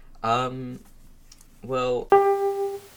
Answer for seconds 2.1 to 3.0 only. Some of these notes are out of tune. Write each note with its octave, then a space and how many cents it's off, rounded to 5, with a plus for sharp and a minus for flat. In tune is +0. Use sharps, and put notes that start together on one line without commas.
G4 +20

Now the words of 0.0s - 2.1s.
Um, well,